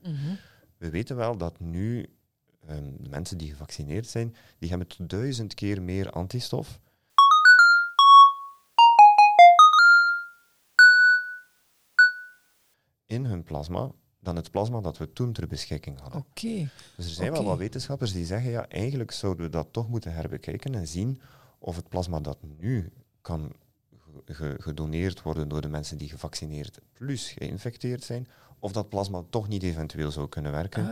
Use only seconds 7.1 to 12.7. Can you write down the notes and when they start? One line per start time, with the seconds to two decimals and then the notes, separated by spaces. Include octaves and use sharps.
7.18 C#6
7.31 D#6
7.45 F#6
7.59 F6
7.99 C#6
8.79 A#5
8.99 G#5
9.18 G#5
9.39 F5
9.59 D#6
9.73 D#6
9.79 F6
10.79 F#6
11.99 F#6